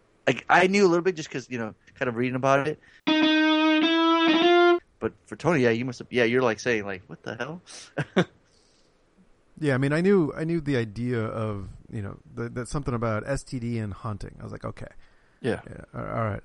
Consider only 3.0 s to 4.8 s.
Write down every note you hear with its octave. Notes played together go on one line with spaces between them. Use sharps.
D#4
D#4
E4
D#4
E4
F4